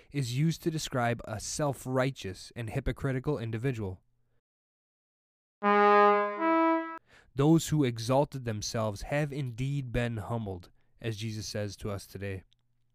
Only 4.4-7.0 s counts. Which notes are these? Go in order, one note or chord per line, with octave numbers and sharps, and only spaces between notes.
G#3
E4